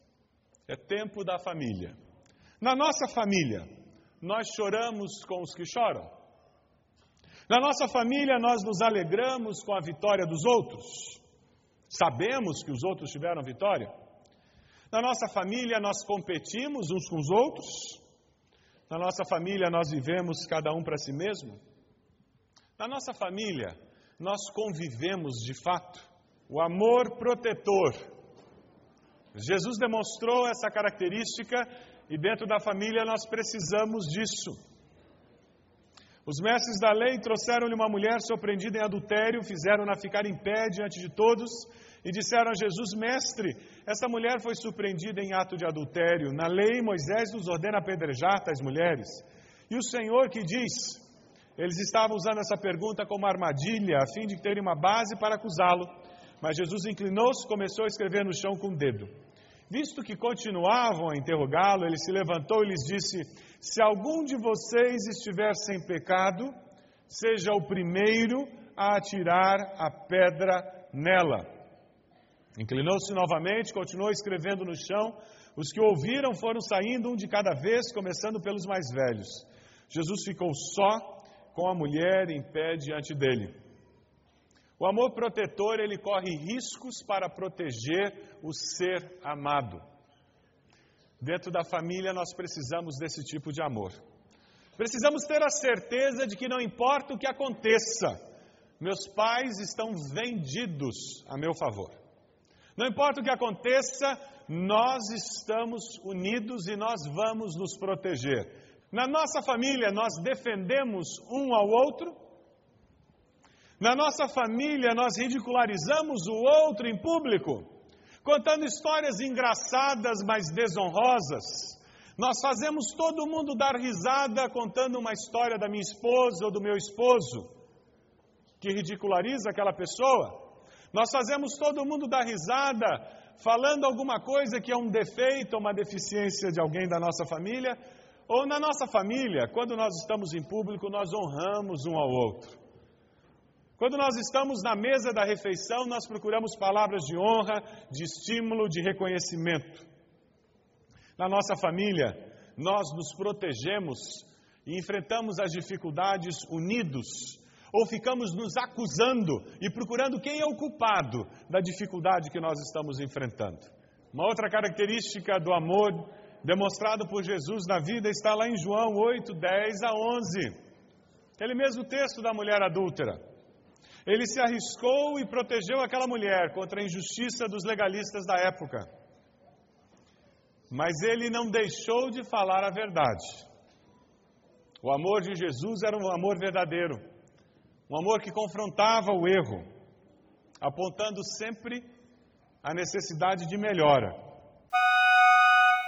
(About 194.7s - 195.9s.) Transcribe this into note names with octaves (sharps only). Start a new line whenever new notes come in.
F#5 D#6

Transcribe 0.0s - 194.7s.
É tempo da família. Na nossa família, nós choramos com os que choram? Na nossa família, nós nos alegramos com a vitória dos outros. Sabemos que os outros tiveram vitória. Na nossa família, nós competimos uns com os outros. Na nossa família, nós vivemos cada um para si mesmo. Na nossa família, nós convivemos de fato o amor protetor. Jesus demonstrou essa característica e dentro da família nós precisamos disso. Os mestres da lei trouxeram-lhe uma mulher surpreendida em adultério, fizeram-na ficar em pé diante de todos e disseram a Jesus: Mestre, esta mulher foi surpreendida em ato de adultério. Na lei, Moisés nos ordena apedrejar tais mulheres. E o Senhor que diz? Eles estavam usando essa pergunta como armadilha, a fim de terem uma base para acusá-lo. Mas Jesus inclinou-se e começou a escrever no chão com o dedo. Visto que continuavam a interrogá-lo, ele se levantou e lhes disse: Se algum de vocês estiver sem pecado, seja o primeiro a atirar a pedra nela. Inclinou-se novamente, continuou escrevendo no chão. Os que ouviram foram saindo um de cada vez, começando pelos mais velhos. Jesus ficou só com a mulher em pé diante dele. O amor protetor, ele corre riscos para proteger o ser amado. Dentro da família, nós precisamos desse tipo de amor. Precisamos ter a certeza de que não importa o que aconteça, meus pais estão vendidos a meu favor. Não importa o que aconteça, nós estamos unidos e nós vamos nos proteger. Na nossa família, nós defendemos um ao outro na nossa família, nós ridicularizamos o outro em público, contando histórias engraçadas, mas desonrosas. Nós fazemos todo mundo dar risada contando uma história da minha esposa ou do meu esposo, que ridiculariza aquela pessoa. Nós fazemos todo mundo dar risada falando alguma coisa que é um defeito ou uma deficiência de alguém da nossa família, ou na nossa família, quando nós estamos em público, nós honramos um ao outro. Quando nós estamos na mesa da refeição, nós procuramos palavras de honra, de estímulo, de reconhecimento. Na nossa família, nós nos protegemos e enfrentamos as dificuldades unidos, ou ficamos nos acusando e procurando quem é o culpado da dificuldade que nós estamos enfrentando. Uma outra característica do amor demonstrado por Jesus na vida está lá em João 8, 10 a 11. Aquele mesmo texto da mulher adúltera. Ele se arriscou e protegeu aquela mulher contra a injustiça dos legalistas da época. Mas ele não deixou de falar a verdade. O amor de Jesus era um amor verdadeiro, um amor que confrontava o erro, apontando sempre a necessidade de melhora.